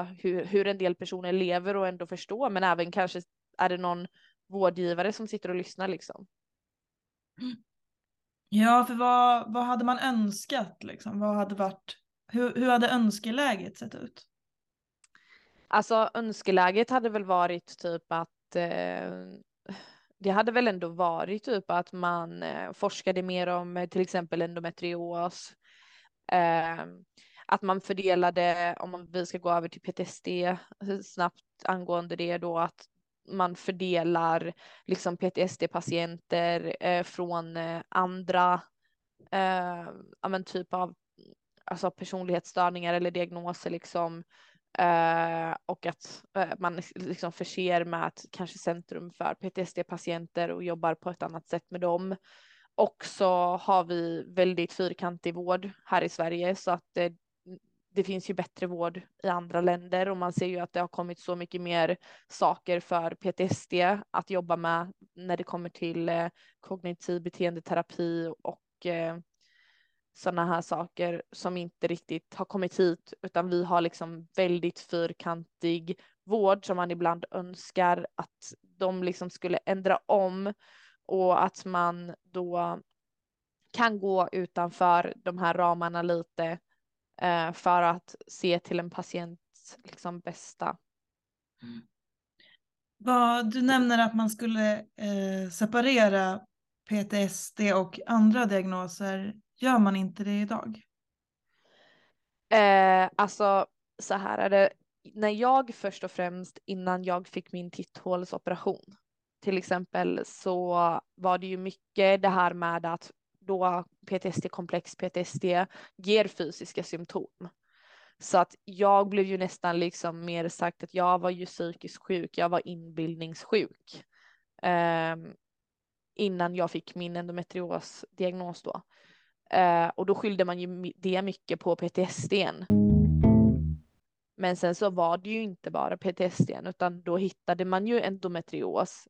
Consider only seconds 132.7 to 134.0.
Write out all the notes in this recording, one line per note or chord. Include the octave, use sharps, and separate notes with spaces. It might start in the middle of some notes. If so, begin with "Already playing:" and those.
Already playing: G#2 C#3 G#3
D#2
A2 C3 A3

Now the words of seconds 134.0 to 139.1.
Men sen så var det ju inte bara PTSD utan då hittade man ju endometrios